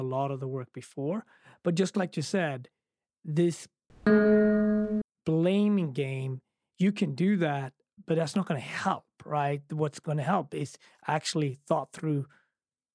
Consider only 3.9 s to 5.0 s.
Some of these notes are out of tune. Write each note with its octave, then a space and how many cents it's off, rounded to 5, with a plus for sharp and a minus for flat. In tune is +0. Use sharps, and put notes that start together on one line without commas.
G#3 +35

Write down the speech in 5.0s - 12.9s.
blaming game, you can do that, but that's not going to help, right? What's going to help is actually thought through,